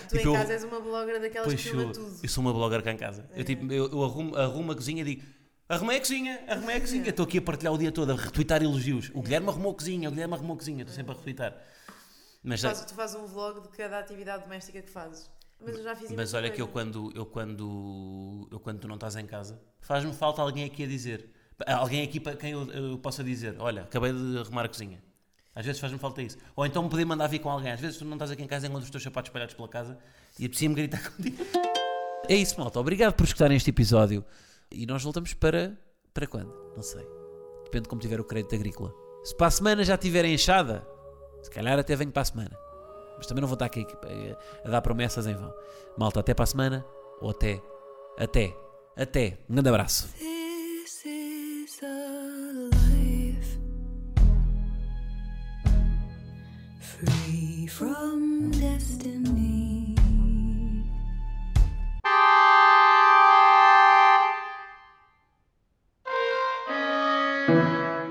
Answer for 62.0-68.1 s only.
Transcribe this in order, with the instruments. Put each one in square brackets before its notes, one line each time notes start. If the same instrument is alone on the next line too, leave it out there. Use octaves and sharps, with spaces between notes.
[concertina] G4 G#4 G5 A5 C6
[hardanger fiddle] A#4 F5 [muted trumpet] C5
[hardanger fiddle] C#4 [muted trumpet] D#5
[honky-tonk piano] E3 [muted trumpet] E4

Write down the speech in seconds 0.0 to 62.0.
Tu Tipo, em eu- casa és uma blogger daquelas que filma eu, tudo. eu sou uma blogger cá em casa. Eu, tipo, eu, eu arrumo, arrumo a cozinha e digo arrumei a cozinha, arrumei a cozinha. Estou aqui a partilhar o dia todo, a retweetar elogios. O Guilherme arrumou a cozinha, o Guilherme arrumou a cozinha. Estou sempre a retweetar. Mas, Faz- tu fazes um vlog de cada atividade doméstica que fazes. Mas eu já fiz mas olha que eu coisa. quando, eu quando, eu quando tu não estás em casa, faz-me falta alguém aqui a dizer. Alguém aqui para quem eu, eu possa dizer, olha, acabei de arrumar a cozinha. Às vezes faz-me falta isso. Ou então poder mandar vir com alguém. Às vezes tu não estás aqui em casa, encontras os teus sapatos espalhados pela casa e apetecia-me gritar contigo. É isso, malta. Obrigado por escutarem este episódio. E nós voltamos para. Para quando? Não sei. Depende de como tiver o crédito agrícola. Se para a semana já tiver enxada, se calhar até venho para a semana. Mas também não vou estar aqui eh, a dar promessas em vão. Malta, até para a semana. Ou até. Até. Até. Um grande abraço. Free from destiny.